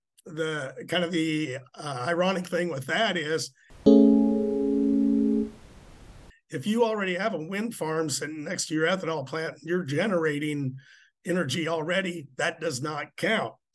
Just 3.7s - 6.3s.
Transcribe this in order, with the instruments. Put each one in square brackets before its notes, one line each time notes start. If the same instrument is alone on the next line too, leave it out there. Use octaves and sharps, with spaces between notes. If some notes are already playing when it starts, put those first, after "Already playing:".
[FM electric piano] A3 C#4 G#4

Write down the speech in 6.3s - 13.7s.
if you already have a wind farm sitting next to your ethanol plant, you're generating energy already, that does not count.